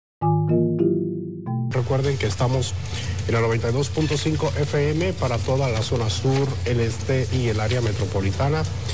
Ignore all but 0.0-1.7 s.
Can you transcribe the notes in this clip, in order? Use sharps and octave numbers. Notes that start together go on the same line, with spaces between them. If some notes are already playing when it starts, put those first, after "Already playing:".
G#2 D#3 F4 G#5 D6
E3 F3 A#3 F4 A#4 D#5
F#3 E4 F4 G4
B2 A3 G5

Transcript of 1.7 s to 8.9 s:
Recuerden que estamos en la 92.5 FM para toda la zona sur, el este y el área metropolitana